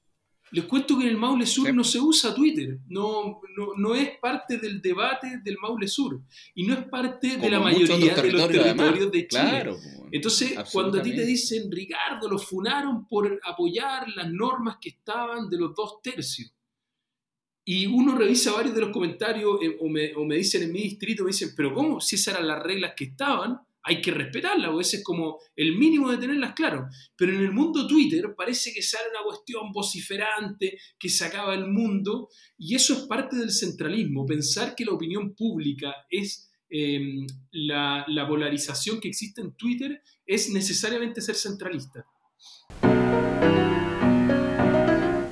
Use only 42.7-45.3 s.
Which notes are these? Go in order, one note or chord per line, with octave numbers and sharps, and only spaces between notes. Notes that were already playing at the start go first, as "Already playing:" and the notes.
C#2 B2 F#3 A4
A#4
G2 E3 B4
F#4
F4
E2 B2 F#3
C#4
C#2 B2 F#3 D4
D#4
E4
F4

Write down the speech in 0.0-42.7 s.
Les cuento que en el Maule Sur no se usa Twitter, no, no, es parte del debate del Maule Sur. Y no es parte de la mayoría de los territorios de Chile. Entonces, cuando a ti te dicen, Ricardo, lo funaron por apoyar las normas que estaban de los dos tercios, y uno revisa varios de los comentarios eh, o, me, o me dicen en mi distrito, me dicen, pero ¿cómo? Si esas eran las reglas que estaban, hay que respetarla, o ese es como el mínimo de tenerlas claro. Pero en el mundo Twitter parece que sale una cuestión vociferante, que se acaba el mundo, y eso es parte del centralismo, pensar que la opinión pública es em, la, polarización que existe en Twitter, es necesariamente ser centralista.